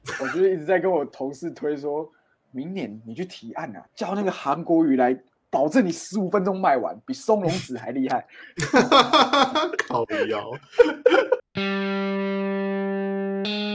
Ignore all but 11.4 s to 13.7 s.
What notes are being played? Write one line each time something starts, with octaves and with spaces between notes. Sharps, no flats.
G3
G#3